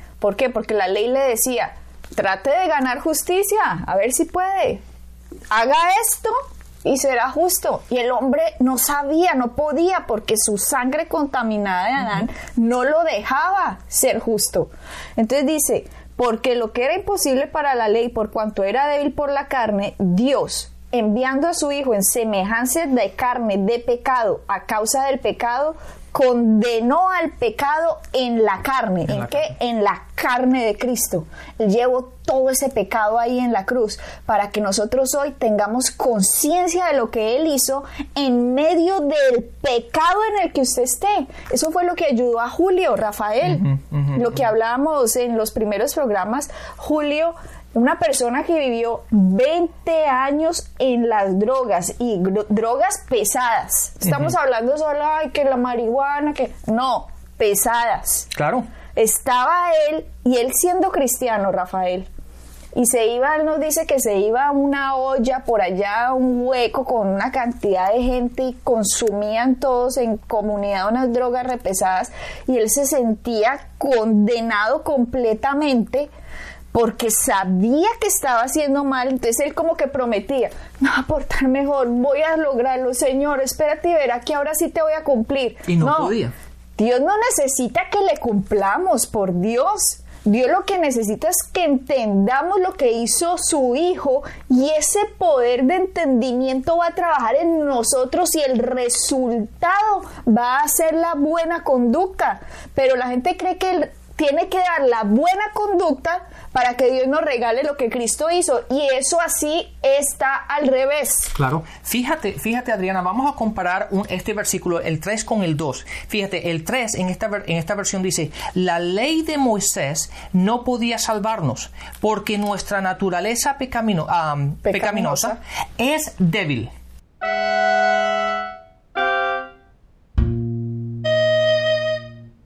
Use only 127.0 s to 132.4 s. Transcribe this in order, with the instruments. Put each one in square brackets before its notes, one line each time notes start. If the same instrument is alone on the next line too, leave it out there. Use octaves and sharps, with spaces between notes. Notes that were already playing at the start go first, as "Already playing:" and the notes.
[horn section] G#3 E5 F#5
C4 G4 F5
[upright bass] A#2
[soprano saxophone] D#5